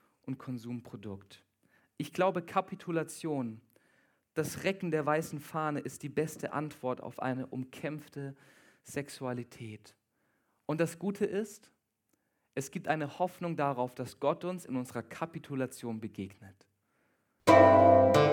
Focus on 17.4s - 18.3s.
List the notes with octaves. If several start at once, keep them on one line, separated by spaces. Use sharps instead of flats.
G2 C4 E4
D3